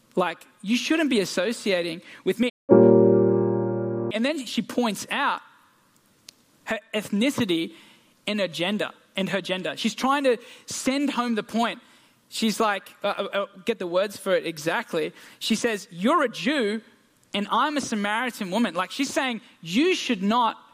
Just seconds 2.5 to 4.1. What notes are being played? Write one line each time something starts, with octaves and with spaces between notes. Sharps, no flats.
A#2 G3 A#3 C#4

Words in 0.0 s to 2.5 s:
Like, you shouldn't be associating with me.